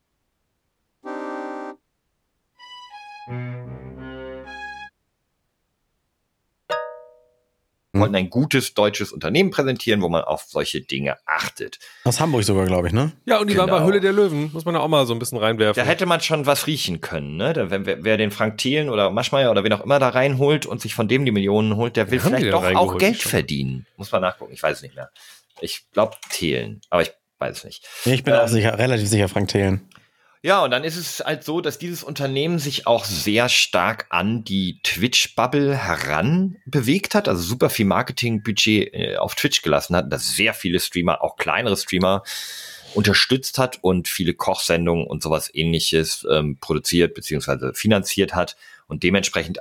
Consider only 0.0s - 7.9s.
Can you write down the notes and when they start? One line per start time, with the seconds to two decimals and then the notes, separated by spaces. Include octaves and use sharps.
1.05 C4 D4 D#4 G4
2.61 B5
2.93 G#5
3.28 B2
3.64 C2
3.98 C3
4.47 G#5
6.70 B4 D5 D#5 A#5 D#6 G#6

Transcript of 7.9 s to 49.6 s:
wir wollten ein gutes deutsches Unternehmen präsentieren, wo man auf solche Dinge achtet. Aus Hamburg sogar, glaube ich, ne? Ja, und die waren bei Genau. Höhle der Löwen, muss man da auch mal so ein bisschen reinwerfen. Da hätte man schon was riechen können, ne? Da, wenn, wer, wer den Frank Thelen oder Maschmeyer oder wen auch immer da reinholt und sich von dem die Millionen holt, der will vielleicht doch auch? Geld verdienen. Muss man nachgucken, ich weiß es nicht mehr. Ich glaube Thelen, aber ich weiß es nicht. Ich bin Ähm, auch sicher, relativ sicher, Frank Thelen. Ja, und dann ist es halt so, dass dieses Unternehmen sich auch sehr stark an die Twitch-Bubble heran bewegt hat, also super viel Marketingbudget äh, auf Twitch gelassen hat, dass sehr viele Streamer, auch kleinere Streamer, unterstützt hat und viele Kochsendungen und sowas ähnliches ähm, produziert beziehungsweise finanziert hat und dementsprechend